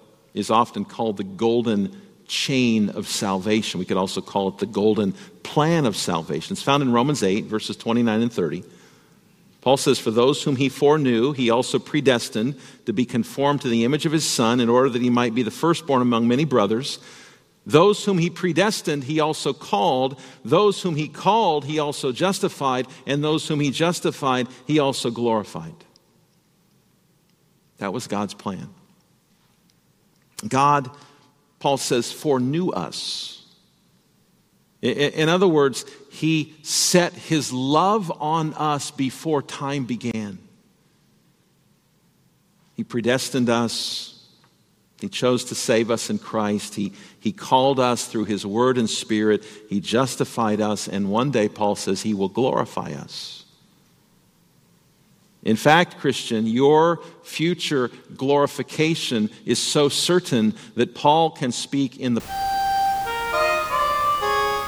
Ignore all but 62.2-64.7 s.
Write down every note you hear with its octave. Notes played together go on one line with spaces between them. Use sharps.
G5
A#4
F4 D#5
C5 D5
G#4 C#5